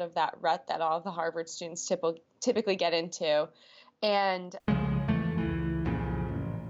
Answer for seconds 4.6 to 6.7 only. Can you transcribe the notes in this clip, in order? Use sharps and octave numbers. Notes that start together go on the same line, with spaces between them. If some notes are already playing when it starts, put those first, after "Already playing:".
C2 C#3 F3 G#3
F2 E3 A3
C#2 E3
C2 F2 A#2 C#3
A1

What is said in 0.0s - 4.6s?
of that rut that all the Harvard students typically get into. And